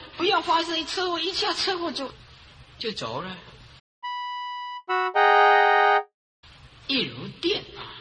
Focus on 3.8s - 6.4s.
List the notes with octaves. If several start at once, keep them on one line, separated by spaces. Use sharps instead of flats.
B5
F#4 F#5 B5 E6
G#4 D#5 F#5 G5 A#5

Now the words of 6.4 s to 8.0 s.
一如电啊，